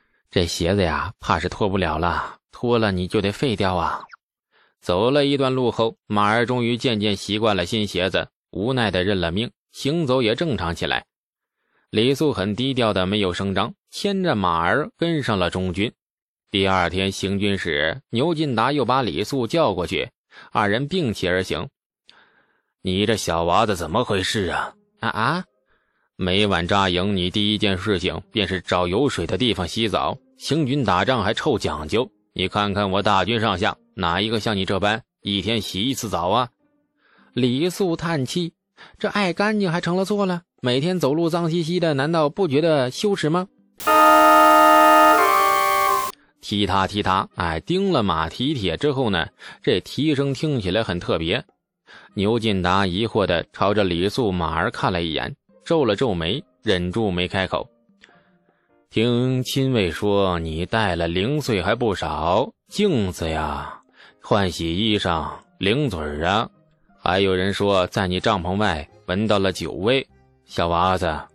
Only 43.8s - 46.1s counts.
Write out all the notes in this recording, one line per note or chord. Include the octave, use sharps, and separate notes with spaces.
D#4 A4 D#5 F5
G4 D5 C6 C#6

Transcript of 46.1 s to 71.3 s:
踢踏踢踏，哎，钉了马蹄铁之后呢，这蹄声听起来很特别。牛进达疑惑地朝着李素马儿看了一眼，皱了皱眉，忍住没开口。听亲卫说，你带了零碎还不少，镜子呀。换洗衣裳、零嘴儿啊，还有人说在你帐篷外闻到了酒味。小娃子，